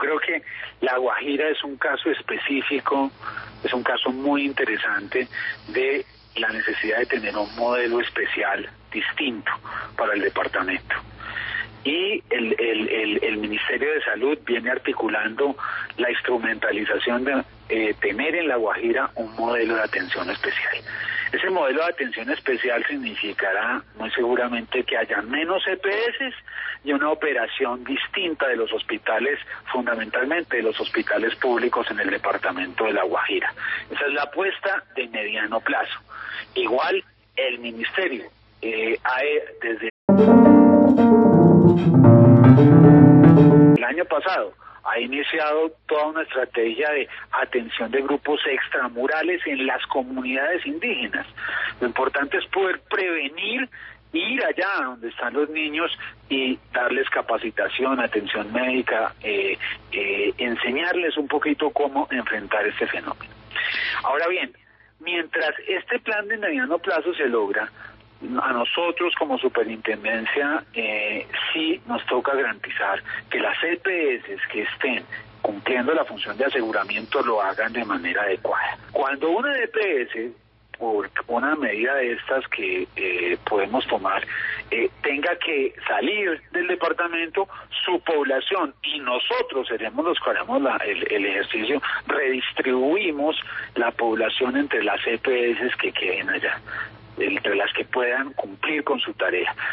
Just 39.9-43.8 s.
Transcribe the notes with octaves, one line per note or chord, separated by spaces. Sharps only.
G3
A3
A#3
C4
D4
D4
C4
A#3
A3
G3
E3
F3
G3
F3
E3
C3
A#2
C3
C3
D3
E3
D3
C3
E3
D3
D3